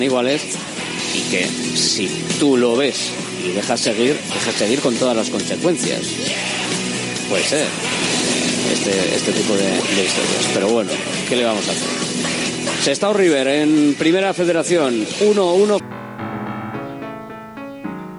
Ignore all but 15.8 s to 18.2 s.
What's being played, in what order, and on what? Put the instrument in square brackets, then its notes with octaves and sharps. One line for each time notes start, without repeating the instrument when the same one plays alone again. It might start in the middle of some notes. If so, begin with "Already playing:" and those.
Already playing: [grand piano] G#2 B2
[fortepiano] G#1
[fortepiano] G#1 [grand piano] A2 C#3
[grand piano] G#2 B2
[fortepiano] G#1 [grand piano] G#2 B2
[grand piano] A2
[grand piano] C#3 E3 [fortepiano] C#4
[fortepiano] A3
A3
C#4
[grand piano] D#3 F#3 [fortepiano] G#3